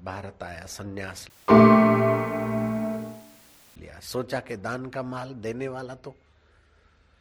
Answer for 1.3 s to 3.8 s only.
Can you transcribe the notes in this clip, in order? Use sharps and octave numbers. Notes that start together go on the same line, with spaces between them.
A#1 A3 G4 A#4 C6 D6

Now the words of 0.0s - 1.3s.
भारत आया, सन्यास